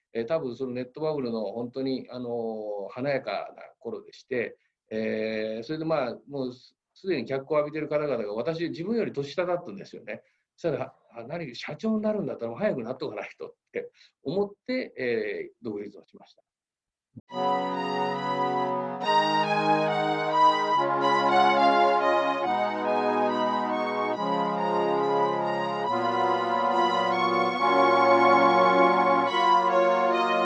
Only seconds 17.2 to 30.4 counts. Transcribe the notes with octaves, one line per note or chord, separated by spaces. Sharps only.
C#3 F#3 B3 B5
A#5
B5
D#3 G#3 D#4 A#5
G#5
F#5
B5
C#3 G#3 C#4 F4
B5
F#5
F5
D#5
B2 G#3 B3 D#4 F#5
G#5
B5
C#6
C#3 F3 G#3 B5
A#5
B5
A#5
A#2 F#3 B3 F4 B5
B5
C#6
A#2 F#3 C#4 F4
F#3 A#3 F4 B5
C#5
D#5